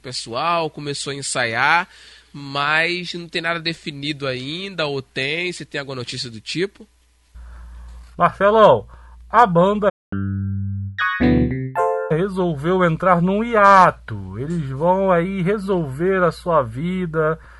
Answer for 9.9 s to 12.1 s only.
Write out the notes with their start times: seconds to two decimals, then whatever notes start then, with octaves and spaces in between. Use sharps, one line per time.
10.12 G2
10.98 C#6 D#6 F#6 G#6 A#6
11.20 D2 B2 D3 E3 F#3 B3
11.51 C3
11.75 A4 C5 F5 A5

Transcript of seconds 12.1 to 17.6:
resolveu entrar num hiato. Eles vão aí resolver a sua vida,